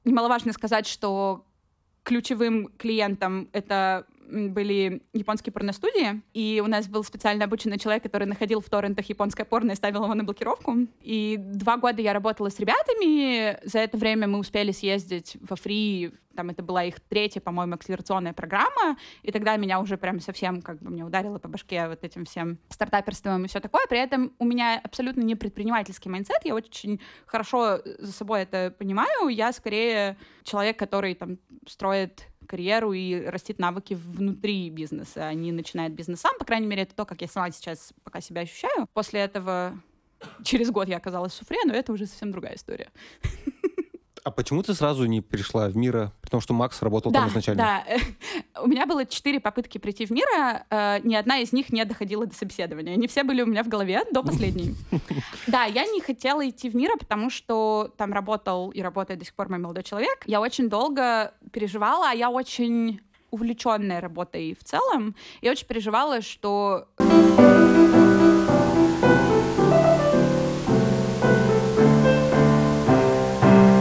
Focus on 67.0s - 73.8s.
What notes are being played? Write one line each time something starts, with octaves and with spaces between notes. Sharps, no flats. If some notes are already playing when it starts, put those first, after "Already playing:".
Already playing: A2 G3 C4
E4
B2 G3 B3 D4
E4
E4
B2 G3 B3 E4
E4
E2 C3 F#3 D4
E4
E2 C3 F#3 B4
A4
E2 D3 F#3 B3 G4
E5
E5
D5
E2 D3 F#3 B3 C5
C2 C3 F#3 A3 C4
C2 C3 F#3 A3 C4 B4
A4
D2 D3 A3 C4 A4
C5
D2 D3 A3 C4
C2 C3 G3 C4
C2 C3 G3 C4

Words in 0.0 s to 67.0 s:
Немаловажно сказать, что ключевым клиентом это были японские порностудии, и у нас был специально обученный человек, который находил в торрентах японское порно и ставил его на блокировку. И два года я работала с ребятами. За это время мы успели съездить во ФРИИ, там это была их третья, по-моему, акселерационная программа, и тогда меня уже прям совсем как бы мне ударило по башке вот этим всем стартаперством и все такое. При этом у меня абсолютно не предпринимательский mindset, я очень хорошо за собой это понимаю. Я скорее человек, который там строит карьеру и растит навыки внутри бизнеса, а не начинает бизнес сам. По крайней мере, это то, как я сама сейчас пока себя ощущаю. После этого через год я оказалась в суфре, но это уже совсем другая история. А почему ты сразу не перешла в Мира? Потому что Макс работал да, там изначально. Да, у меня было четыре попытки прийти в Мира, э, ни одна из них не доходила до собеседования. Они все были у меня в голове до последней. Да, я не хотела идти в Мира, потому что там работал и работает до сих пор мой молодой человек. Я очень долго переживала, а я очень увлеченная работой в целом. Я очень переживала, что